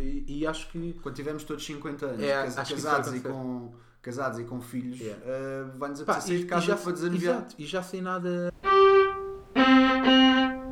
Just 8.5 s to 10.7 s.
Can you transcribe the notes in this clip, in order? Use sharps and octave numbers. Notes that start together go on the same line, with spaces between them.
G4
C4
C4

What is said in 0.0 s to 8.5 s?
E, e acho que. Quando tivermos todos 50 anos, É, cas- casados, e com, casados e com filhos, Yeah. ah, vai-nos apetecer de casa já, para desanuviar. exato, e já sem nada.